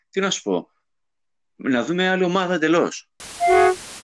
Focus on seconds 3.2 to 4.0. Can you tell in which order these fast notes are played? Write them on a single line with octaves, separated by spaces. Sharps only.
F5 F#4 G#4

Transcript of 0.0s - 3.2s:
Τι να σου πω. Να δούμε άλλη ομάδα εντελώς.